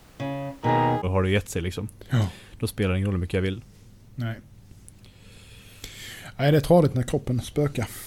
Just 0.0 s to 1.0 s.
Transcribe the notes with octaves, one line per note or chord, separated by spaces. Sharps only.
C#3
D#2 B2 D#3 G#4 A#5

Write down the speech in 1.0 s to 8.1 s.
då har det gett sig liksom. Ja. Då spelar det ingen roll hur mycket jag vill. Nej. Nej, det är tradigt när kroppen spökar.